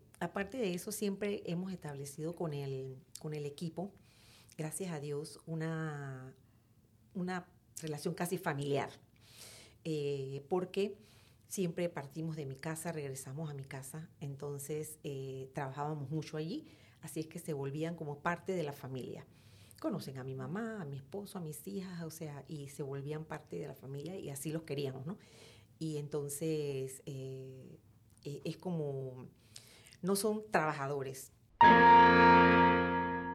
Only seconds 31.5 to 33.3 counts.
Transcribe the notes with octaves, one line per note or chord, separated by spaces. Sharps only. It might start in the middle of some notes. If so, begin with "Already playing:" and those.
F2 A#3 A#5 G#6